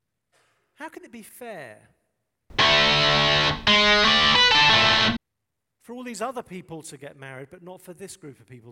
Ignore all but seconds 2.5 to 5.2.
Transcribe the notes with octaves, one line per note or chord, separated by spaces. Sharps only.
D2 A3
G#3
A3 D5
B4
D4 A4
A#2 A3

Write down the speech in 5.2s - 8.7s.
for all these other people to get married, but not for this group of people